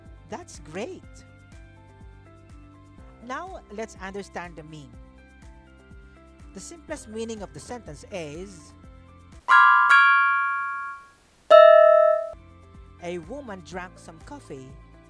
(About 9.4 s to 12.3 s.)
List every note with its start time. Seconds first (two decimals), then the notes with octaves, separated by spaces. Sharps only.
9.48 B5 C6 D6 F6 G#6
9.90 C#6 F6 G#6 D7
11.51 D#5 E5 E6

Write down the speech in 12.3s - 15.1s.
A woman drank some coffee,